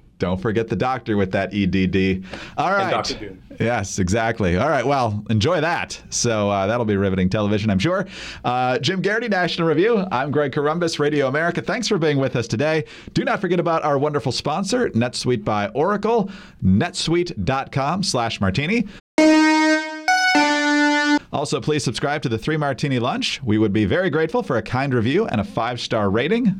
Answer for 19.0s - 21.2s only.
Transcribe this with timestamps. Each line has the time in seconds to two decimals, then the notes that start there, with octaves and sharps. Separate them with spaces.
19.18 D#4
20.08 F#5
20.35 D4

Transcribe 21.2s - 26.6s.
Also, please subscribe to the Three Martini Lunch. We would be very grateful for a kind review and a five-star rating.